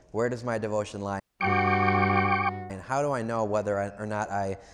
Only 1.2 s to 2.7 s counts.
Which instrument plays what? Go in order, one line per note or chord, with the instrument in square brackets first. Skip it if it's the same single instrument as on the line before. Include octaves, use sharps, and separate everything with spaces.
[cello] G2 F#4 [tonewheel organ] G5 C#6 D6